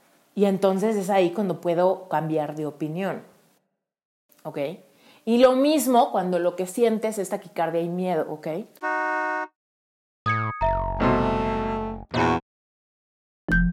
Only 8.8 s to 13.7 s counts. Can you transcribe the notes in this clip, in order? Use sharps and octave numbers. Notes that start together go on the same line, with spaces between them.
D#4 F#4
A2 D#6 G#6 C#7
F#1 E5 A#5
C2 B2 A3 C6
A#1 E2 F#4
F1 F3 G6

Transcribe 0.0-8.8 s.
Y entonces es ahí cuando puedo cambiar de opinión. ¿Ok? Y lo mismo cuando lo que sientes es taquicardia y miedo, ¿ok?